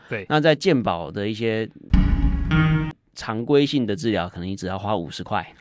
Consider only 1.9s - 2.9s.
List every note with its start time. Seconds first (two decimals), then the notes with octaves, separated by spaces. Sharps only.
1.94 C#4
2.22 C#4
2.45 F3
2.51 D#3